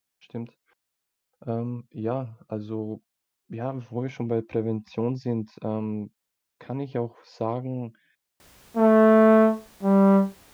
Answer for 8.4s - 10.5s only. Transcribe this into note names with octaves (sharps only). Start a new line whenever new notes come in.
A3
G3